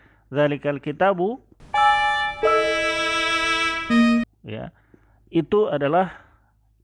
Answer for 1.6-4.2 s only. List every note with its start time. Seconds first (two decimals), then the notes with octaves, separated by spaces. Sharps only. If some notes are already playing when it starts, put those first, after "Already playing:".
1.74 D5 G#5 E6
2.43 E4 A4 D#5 E6
3.90 A#3 D#5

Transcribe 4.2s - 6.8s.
ya itu adalah